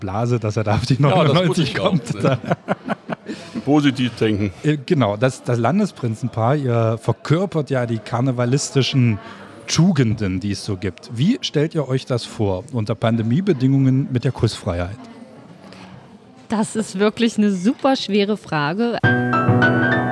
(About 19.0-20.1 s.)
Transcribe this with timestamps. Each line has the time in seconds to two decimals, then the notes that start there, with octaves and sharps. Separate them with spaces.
19.03 B2 G6
19.33 E6
19.48 B2
19.62 F#6
19.82 G6
19.92 A6